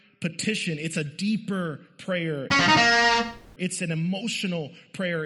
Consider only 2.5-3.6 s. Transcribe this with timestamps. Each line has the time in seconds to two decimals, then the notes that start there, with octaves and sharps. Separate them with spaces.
2.51 C#4
2.60 F3
2.68 D#4
2.77 A#3